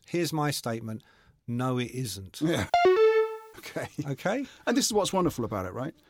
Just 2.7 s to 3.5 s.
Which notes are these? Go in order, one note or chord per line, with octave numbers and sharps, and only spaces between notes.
F5
F#4
A4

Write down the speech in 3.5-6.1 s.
Okay. Okay. And this is what's wonderful about it, right?